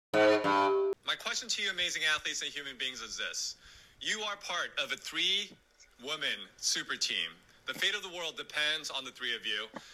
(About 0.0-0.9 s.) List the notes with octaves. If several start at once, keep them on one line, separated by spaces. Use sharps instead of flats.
G#2
G2